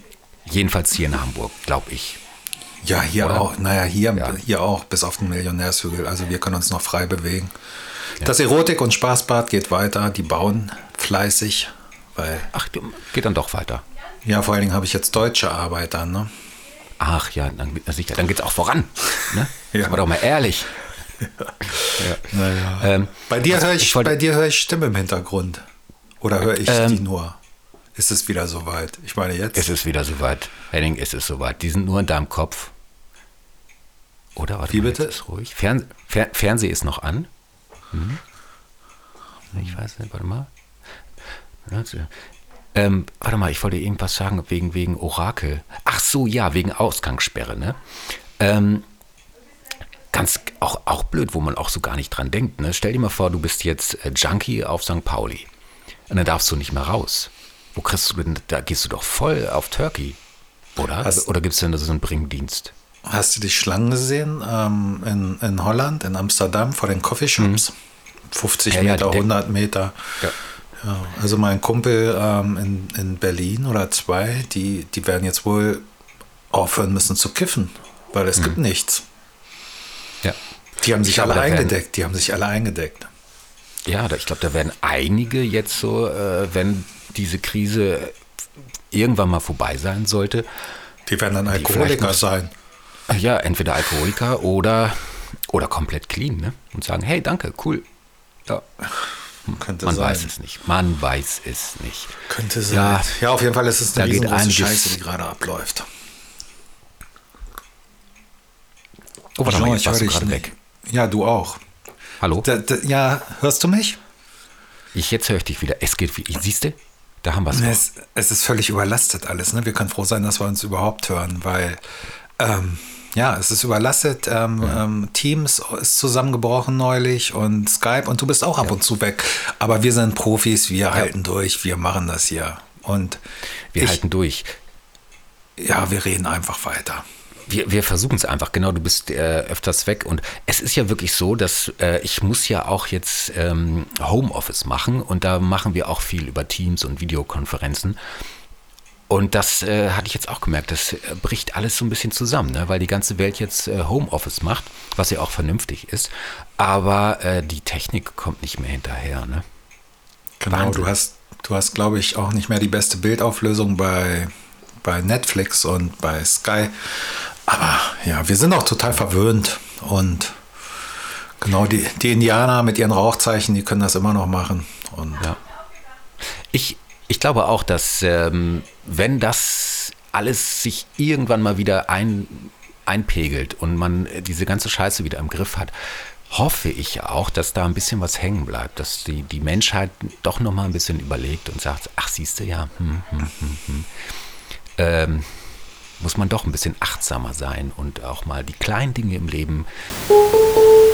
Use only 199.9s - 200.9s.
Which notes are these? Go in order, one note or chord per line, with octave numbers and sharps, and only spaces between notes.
G#4
A4
A4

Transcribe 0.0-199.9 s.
Jedenfalls hier in Hamburg, glaube ich. Ja, hier Oder? auch. Naja, hier, ja. hier auch, bis auf den Millionärshügel. Also wir können uns noch frei bewegen. Ja. Das Erotik- und Spaßbad geht weiter. Die bauen fleißig. Weil Ach, geht dann doch weiter. Ja, vor allen Dingen habe ich jetzt deutsche Arbeiter. Ne? Ach ja, dann, dann geht es auch voran. Ne? ja. Aber doch mal ehrlich. Ja. Ja. Ähm, bei dir also höre ich, ich wollte, hör ich Stimme im Hintergrund. Oder höre ich ähm, die nur? Ist es wieder soweit. Ich meine jetzt. Es ist wieder soweit. Henning, es ist soweit. Die sind nur in deinem Kopf. Oder? Warte Wie mal, bitte? Ist ruhig. Fern Fer Fernseh ist noch an. Hm? Ich weiß nicht, warte mal. Ähm, warte mal, ich wollte irgendwas sagen wegen, wegen Orakel. Ach so, ja, wegen Ausgangssperre, ne? Ähm, ganz auch, auch blöd, wo man auch so gar nicht dran denkt. Ne? Stell dir mal vor, du bist jetzt äh, Junkie auf St. Pauli. Und dann darfst du nicht mehr raus. Wo kriegst du denn, da gehst du doch voll auf Turkey, oder? Hast, oder gibt es denn so einen Bringdienst? Hast du die Schlangen gesehen ähm, in, in Holland, in Amsterdam, vor den Coffeeshops? Mhm. 50 ja, Meter, ja, 100 Meter. Ja. Ja, also mein Kumpel ähm, in, in Berlin oder zwei, die, die werden jetzt wohl aufhören müssen zu kiffen, weil es mhm. gibt nichts. Ja. Die haben sich ich alle eingedeckt, werden, die haben sich alle eingedeckt. Ja, ich glaube, da werden einige jetzt so, äh, wenn diese Krise irgendwann mal vorbei sein sollte. Die werden dann Alkoholiker sein. Ja, entweder Alkoholiker oder, oder komplett clean, ne? Und sagen, hey, danke, cool. Ja. Könnte Man sein. weiß es nicht. Man weiß es nicht. Könnte sein. Ja, ja auf jeden Fall ist es eine einiges, Scheiße, die gerade abläuft. Oh, warte Jean, mal, jetzt warst du gerade weg. Ja, du auch. Hallo? Da, da, ja, hörst du mich? Ich, jetzt höre ich dich wieder. Es geht wie, siehst du? Da haben wir es. Es ist völlig überlastet alles. Ne? Wir können froh sein, dass wir uns überhaupt hören, weil ähm, ja, es ist überlastet. Ähm, ja. ähm, Teams ist zusammengebrochen neulich und Skype und du bist auch ab ja. und zu weg. Aber wir sind Profis, wir ja. halten durch, wir machen das hier. Und wir ich, halten durch. Ja, wir reden einfach weiter. Wir, wir versuchen es einfach, genau, du bist äh, öfters weg und es ist ja wirklich so, dass äh, ich muss ja auch jetzt ähm, Homeoffice machen und da machen wir auch viel über Teams und Videokonferenzen und das äh, hatte ich jetzt auch gemerkt, das äh, bricht alles so ein bisschen zusammen, ne? weil die ganze Welt jetzt äh, Homeoffice macht, was ja auch vernünftig ist. Aber äh, die Technik kommt nicht mehr hinterher. Ne? Genau, Wahnsinn. du hast, du hast, glaube ich, auch nicht mehr die beste Bildauflösung bei, bei Netflix und bei Sky. Aber ja, wir sind auch total verwöhnt und genau, die, die Indianer mit ihren Rauchzeichen, die können das immer noch machen. Und ja. Ich, ich glaube auch, dass ähm, wenn das alles sich irgendwann mal wieder ein, einpegelt und man diese ganze Scheiße wieder im Griff hat, hoffe ich auch, dass da ein bisschen was hängen bleibt, dass die, die Menschheit doch noch mal ein bisschen überlegt und sagt, ach siehst du ja, hm, hm, hm, hm. Ähm, muss man doch ein bisschen achtsamer sein und auch mal die kleinen Dinge im Leben